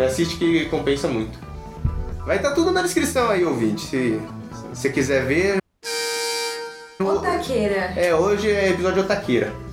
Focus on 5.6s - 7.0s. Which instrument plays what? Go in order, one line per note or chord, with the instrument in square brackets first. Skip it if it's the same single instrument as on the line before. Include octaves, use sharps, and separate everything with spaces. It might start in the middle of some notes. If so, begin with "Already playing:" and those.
[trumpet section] G#3 D#4 G5 [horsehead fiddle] A#4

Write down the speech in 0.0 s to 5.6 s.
Me assiste que compensa muito. Vai estar tudo na descrição aí, ouvinte. Se se você quiser ver.